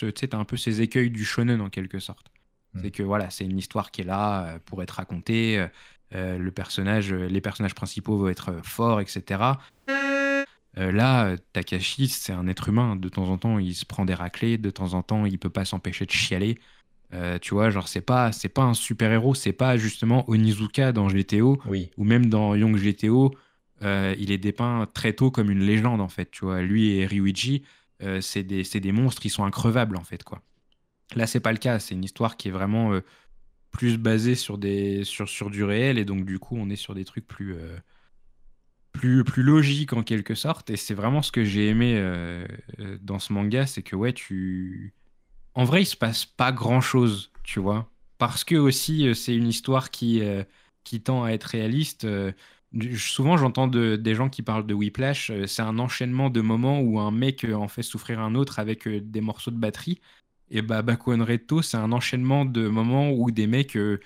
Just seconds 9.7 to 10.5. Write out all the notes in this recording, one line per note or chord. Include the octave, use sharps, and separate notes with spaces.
C#4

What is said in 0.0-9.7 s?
Tu sais, t'as un peu ces écueils du shonen en quelque sorte. Hmm. C'est que voilà, c'est une histoire qui est là pour être racontée. le personnage, les personnages principaux vont être forts, etc.